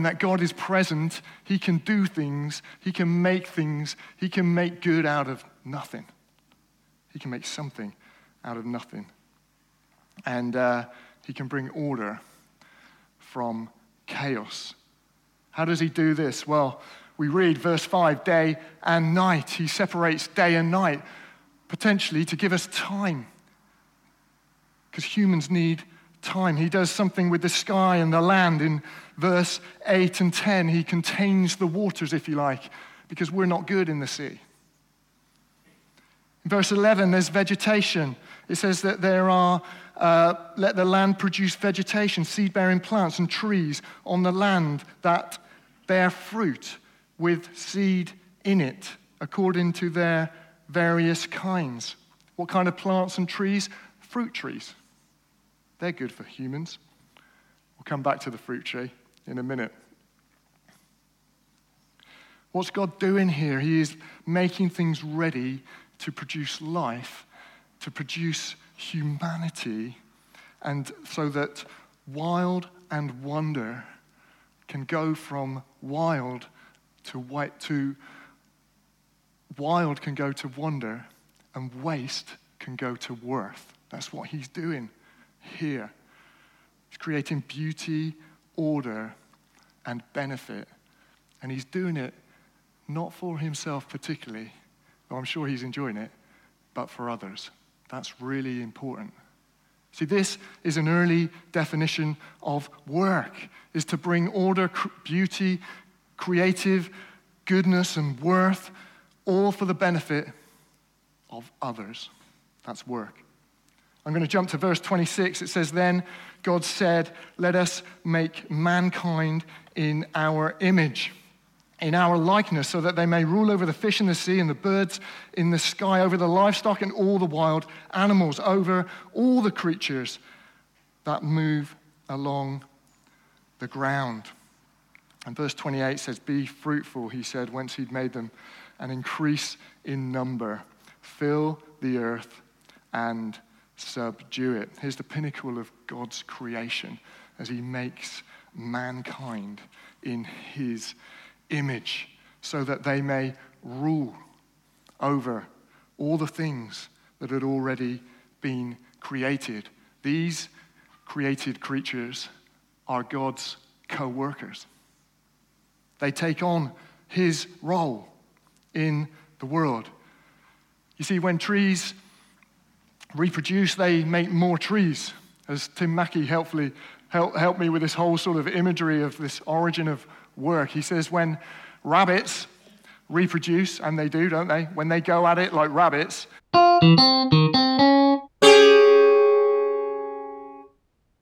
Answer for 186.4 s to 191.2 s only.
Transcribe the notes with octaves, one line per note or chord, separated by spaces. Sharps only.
F4
E3
C4
D#3
C4
C#4
C#4 G4 G#4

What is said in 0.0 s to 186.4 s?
that God is present, he can do things, he can make things, he can make good out of nothing. He can make something out of nothing. And uh, he can bring order from chaos. How does he do this? Well, we read verse 5 day and night. He separates day and night, potentially to give us time. Because humans need time. He does something with the sky and the land. In verse 8 and 10, he contains the waters, if you like, because we're not good in the sea. In verse 11, there's vegetation. It says that there are, uh, let the land produce vegetation, seed bearing plants and trees on the land that bear fruit with seed in it, according to their various kinds. What kind of plants and trees? Fruit trees. They're good for humans. We'll come back to the fruit tree in a minute. What's God doing here? He is making things ready to produce life, to produce humanity, and so that wild and wonder can go from wild to white to wild can go to wonder and waste can go to worth. That's what he's doing here. He's creating beauty, order, and benefit. And he's doing it not for himself particularly, though I'm sure he's enjoying it, but for others. That's really important. See, this is an early definition of work, is to bring order, beauty, creative goodness and worth, all for the benefit of others. That's work. I'm going to jump to verse 26. It says, Then God said, Let us make mankind in our image in our likeness, so that they may rule over the fish in the sea and the birds in the sky, over the livestock and all the wild animals, over all the creatures that move along the ground. And verse 28 says, Be fruitful, he said, whence he'd made them, and increase in number. Fill the earth and subdue it. Here's the pinnacle of God's creation as he makes mankind in his image so that they may rule over all the things that had already been created. These created creatures are God's co workers. They take on his role in the world. You see, when trees reproduce, they make more trees. As Tim Mackie helpfully helped me with this whole sort of imagery of this origin of work. He says when rabbits reproduce, and they do, don't they? When they go at it like rabbits,